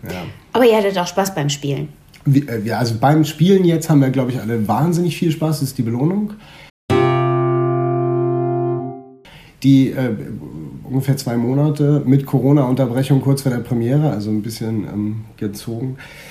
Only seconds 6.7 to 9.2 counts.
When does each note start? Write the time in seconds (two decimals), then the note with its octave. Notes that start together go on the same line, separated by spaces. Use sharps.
6.90 C3 F4